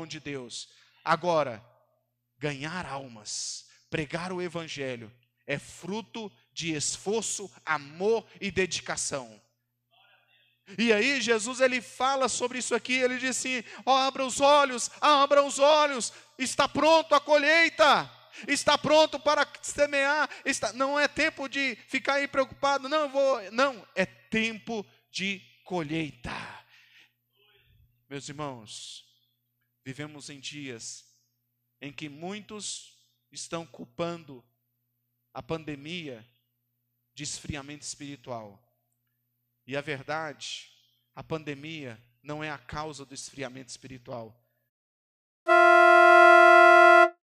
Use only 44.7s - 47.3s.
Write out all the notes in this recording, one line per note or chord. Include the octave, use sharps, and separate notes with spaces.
F4 E5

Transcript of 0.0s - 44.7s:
de Deus. Agora, ganhar almas, pregar o evangelho é fruto de esforço, amor e dedicação. E aí Jesus ele fala sobre isso aqui, ele diz assim: oh, abra os olhos, abra os olhos, está pronto a colheita está pronto para semear, está, não é tempo de ficar aí preocupado, não vou, não, é tempo de colheita. Meus irmãos, vivemos em dias em que muitos estão culpando a pandemia de esfriamento espiritual. E a verdade, a pandemia não é a causa do esfriamento espiritual.